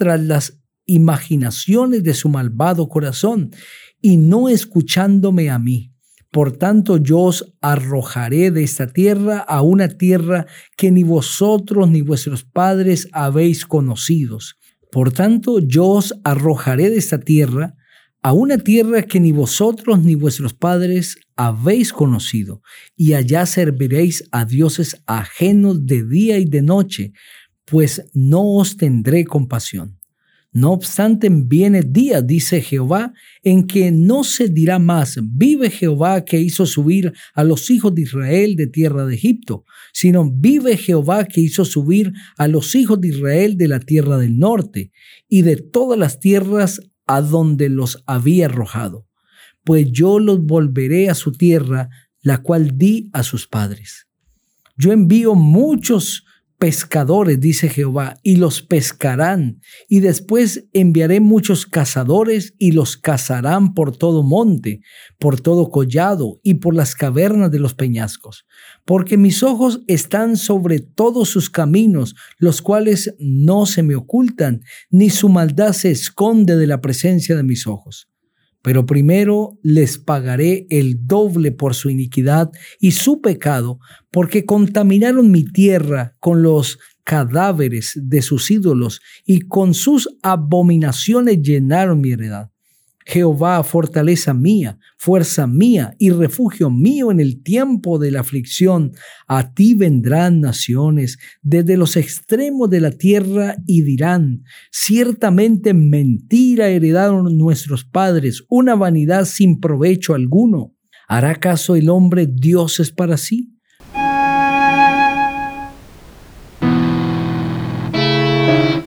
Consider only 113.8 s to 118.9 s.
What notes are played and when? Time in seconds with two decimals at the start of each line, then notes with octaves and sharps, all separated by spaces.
113.96 C#4 G#5
116.62 G#2 B2 E3 B3
117.95 C#3 A3 E4
118.48 D#3 C#4 D#4 C#5 E5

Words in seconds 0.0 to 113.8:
tras las imaginaciones de su malvado corazón, y no escuchándome a mí. Por tanto, yo os arrojaré de esta tierra a una tierra que ni vosotros ni vuestros padres habéis conocidos. Por tanto, yo os arrojaré de esta tierra a una tierra que ni vosotros ni vuestros padres habéis conocido, y allá serviréis a dioses ajenos de día y de noche, pues no os tendré compasión. No obstante, viene día, dice Jehová, en que no se dirá más, vive Jehová que hizo subir a los hijos de Israel de tierra de Egipto, sino vive Jehová que hizo subir a los hijos de Israel de la tierra del norte y de todas las tierras a donde los había arrojado. Pues yo los volveré a su tierra, la cual di a sus padres. Yo envío muchos pescadores, dice Jehová, y los pescarán, y después enviaré muchos cazadores y los cazarán por todo monte, por todo collado y por las cavernas de los peñascos, porque mis ojos están sobre todos sus caminos, los cuales no se me ocultan, ni su maldad se esconde de la presencia de mis ojos pero primero les pagaré el doble por su iniquidad y su pecado, porque contaminaron mi tierra con los cadáveres de sus ídolos y con sus abominaciones llenaron mi heredad. Jehová, fortaleza mía, fuerza mía y refugio mío en el tiempo de la aflicción. A ti vendrán naciones desde los extremos de la tierra y dirán, ciertamente mentira heredaron nuestros padres, una vanidad sin provecho alguno. ¿Hará acaso el hombre dioses para sí?